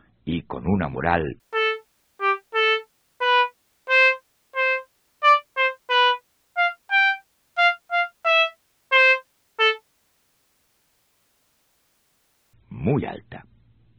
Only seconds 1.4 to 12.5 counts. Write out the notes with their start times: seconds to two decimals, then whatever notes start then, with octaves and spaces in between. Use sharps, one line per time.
1.54 A4
2.21 G4
2.54 A4
3.21 B4
3.89 C5
4.56 C5
5.23 D5
5.57 C5
5.90 B4
6.57 F5
6.91 G5
7.58 F5
7.92 F5
8.25 E5
8.92 C5
9.59 A4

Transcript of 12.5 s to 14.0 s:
muy alta.